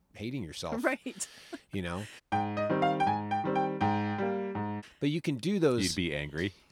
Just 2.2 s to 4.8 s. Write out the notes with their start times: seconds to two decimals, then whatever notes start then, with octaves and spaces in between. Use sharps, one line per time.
2.32 G#2 G5
2.57 D#5
2.69 D#3 G3 C4
2.82 F5
3.00 G5
3.06 G#2 G#5
3.31 G5
3.44 D#3 G3 C4
3.55 G5
3.81 G#2 G5
4.18 G3 A#3
4.55 G#2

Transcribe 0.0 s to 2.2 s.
hating yourself, Right. you know.